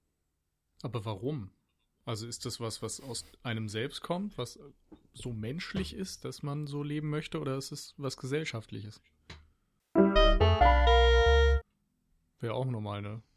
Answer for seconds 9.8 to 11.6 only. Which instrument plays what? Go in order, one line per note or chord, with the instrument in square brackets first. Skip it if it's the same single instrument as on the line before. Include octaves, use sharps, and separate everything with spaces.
[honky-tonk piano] G3 E4
[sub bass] D1 [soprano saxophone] D#5
[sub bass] F2 [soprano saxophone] A3 [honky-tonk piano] G#4
[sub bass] B1 [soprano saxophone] D4 [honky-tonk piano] F5 B5
[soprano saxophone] A#4
[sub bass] C#2